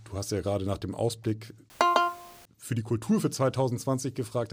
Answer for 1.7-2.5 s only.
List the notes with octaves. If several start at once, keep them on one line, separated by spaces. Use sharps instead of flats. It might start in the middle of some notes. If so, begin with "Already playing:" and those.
F4
F4